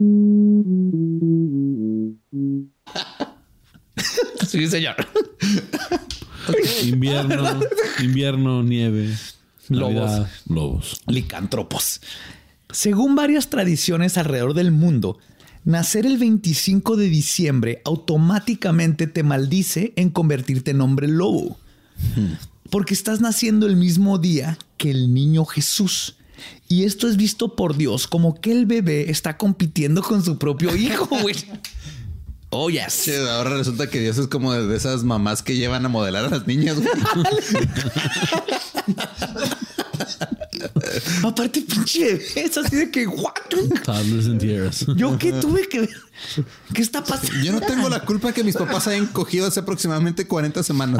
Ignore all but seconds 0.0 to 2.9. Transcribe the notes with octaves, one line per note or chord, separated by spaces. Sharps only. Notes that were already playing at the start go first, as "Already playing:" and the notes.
Already playing: G#3
F#3
E3
E3
C#3
A2
C#3